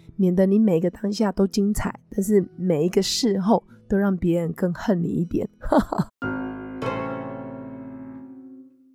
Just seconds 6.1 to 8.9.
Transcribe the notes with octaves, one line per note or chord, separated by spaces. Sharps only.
G#1 C4 F#4 F6
A1 C3 C#4 A4 C5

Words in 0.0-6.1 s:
免得你每一个当下都精彩，但是每一个事后都让别人更恨你一点。